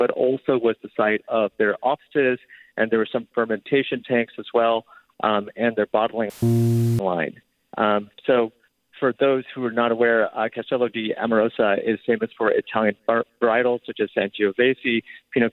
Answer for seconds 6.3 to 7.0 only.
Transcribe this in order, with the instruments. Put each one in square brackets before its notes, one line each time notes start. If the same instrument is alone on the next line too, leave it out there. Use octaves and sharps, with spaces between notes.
[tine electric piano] A#2